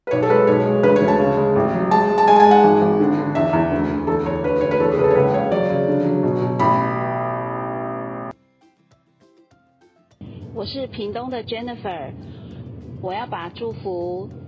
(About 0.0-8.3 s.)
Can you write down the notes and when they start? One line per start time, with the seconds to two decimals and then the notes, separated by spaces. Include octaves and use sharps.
0.07 B4
0.11 B1 C#5
0.23 A4
0.30 G#3 B4
0.47 B1 C#5
0.66 G#3
0.83 D2 B4
0.96 C#5
1.01 D2
1.08 A5
1.20 C#3
1.37 G#3
1.56 A1
1.74 F#3
1.91 G#3 A5
2.10 G#3
2.18 A5
2.28 G#3 G#5
2.36 A5
2.40 G#5
2.46 G#3
2.51 F#5
2.64 G#1
2.82 G#1
3.00 D3
3.18 D3
3.35 E2 E5
3.53 E2
3.71 D2
3.89 D2
4.07 E2 A4
4.25 E2 C#5
4.44 D2 B4
4.61 D2 C#5
4.71 B4
4.80 E2 A4
4.91 G#4
4.97 F#1 B4
5.04 A4
5.11 C#5
5.15 C#2 B4
5.33 C#3 C#5
5.51 F#3 D5
5.70 C#3
5.87 D3
6.05 F#3
6.23 B2
6.42 B2
6.59 A1 B5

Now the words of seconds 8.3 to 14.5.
我是屏东的 Jennifer，我要把祝福